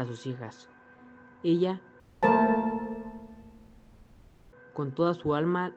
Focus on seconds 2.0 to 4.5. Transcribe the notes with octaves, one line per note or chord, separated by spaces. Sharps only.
A3 A#3 A#4 C5 A5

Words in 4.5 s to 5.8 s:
con toda su alma,